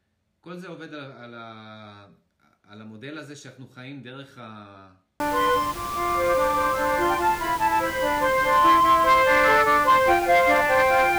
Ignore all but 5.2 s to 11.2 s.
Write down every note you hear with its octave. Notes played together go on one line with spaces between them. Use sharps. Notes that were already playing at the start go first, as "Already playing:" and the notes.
Already playing: D4
B4 C6
D4
F4 D6
F4
C5
D4
C5
D4 E6
D6
F4 C6
G5
F4 A5
E4 B5
E4 A5
A5
C5 B5
D4
C5 C6
D4
E4
E4
C5
D4
A4 E6
D4 D6
C5 C6
F4 G5
G5
C5 F5
D4
A5
C5 G5
F4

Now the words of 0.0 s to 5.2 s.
כל זה עובד על, על, ה, על המודל הזה שאנחנו חיים דרך ה,